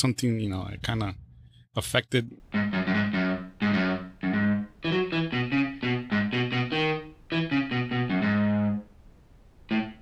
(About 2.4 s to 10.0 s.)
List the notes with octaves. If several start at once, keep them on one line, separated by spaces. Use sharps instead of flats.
G#2
F#2
F#2
G#2
F#2
G#2
F#2
F#2
G#2
E3
F#3
E3
B2
C#3
B2
G#2
B2
B2
D#3
E3
C#3
B2
B2
F#2
G#2
A2